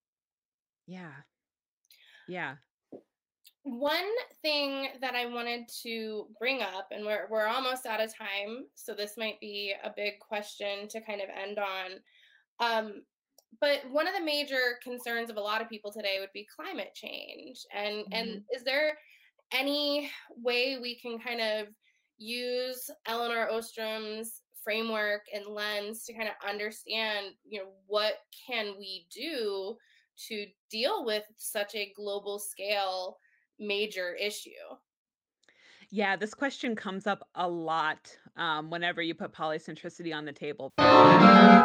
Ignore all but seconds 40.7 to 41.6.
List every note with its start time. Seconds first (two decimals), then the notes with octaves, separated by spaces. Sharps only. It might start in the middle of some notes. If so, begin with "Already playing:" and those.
40.79 D4 C5 D5 D#5 F#5
40.91 D#4 F#4 A4 A#5
41.04 D2 F3
41.20 F#3 G3 A#3 F5 G5 E6
41.35 G#4 B4 F#5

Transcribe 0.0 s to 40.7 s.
yeah yeah One thing that I wanted to bring up, and we're, we're almost out of time, so this might be a big question to kind of end on. Um, but one of the major concerns of a lot of people today would be climate change. And and is there any way we can kind of use Elinor Ostrom's framework and lens to kind of understand, you know, what can we do to deal with such a global scale major issue? Yeah, this question comes up a lot um, whenever you put polycentricity on the table